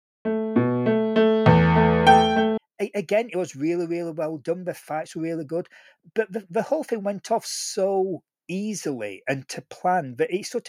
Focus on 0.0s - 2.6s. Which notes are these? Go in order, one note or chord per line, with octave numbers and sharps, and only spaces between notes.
A3
B2
A3
A3
E2
A3
A3 G5
A3